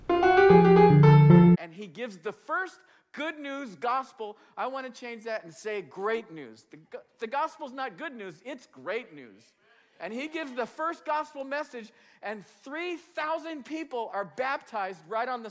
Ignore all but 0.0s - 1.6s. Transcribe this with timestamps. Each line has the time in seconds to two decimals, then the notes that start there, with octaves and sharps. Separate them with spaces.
0.09 F4
0.23 F#4
0.37 G4
0.49 F3 G#4
0.64 G4
0.76 G#4
0.90 D3
1.03 A4
1.30 F3 A4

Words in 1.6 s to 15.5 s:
And he gives the first good news gospel. I want to change that and say great news. The, the gospel's not good news, it's great news. And he gives the first gospel message, and 3,000 people are baptized right on the